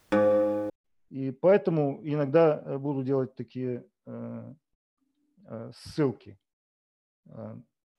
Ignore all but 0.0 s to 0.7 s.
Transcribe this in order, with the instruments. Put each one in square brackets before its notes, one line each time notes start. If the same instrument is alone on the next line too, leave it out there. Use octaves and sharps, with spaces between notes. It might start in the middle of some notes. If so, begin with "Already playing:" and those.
[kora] G#2